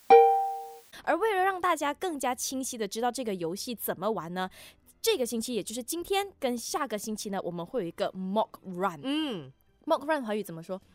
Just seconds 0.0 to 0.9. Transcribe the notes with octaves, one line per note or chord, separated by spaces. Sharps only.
A#4 G5